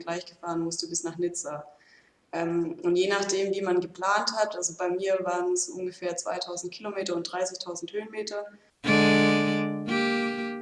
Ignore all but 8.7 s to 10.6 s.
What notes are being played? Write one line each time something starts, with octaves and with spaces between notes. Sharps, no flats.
D3 G#3 D5
A#3 G4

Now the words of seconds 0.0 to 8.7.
gleich gefahren musste bis nach Nizza. Ähm, und je nachdem, wie man geplant hat, also bei mir waren es ungefähr 2000 Kilometer und 30.000 Höhenmeter.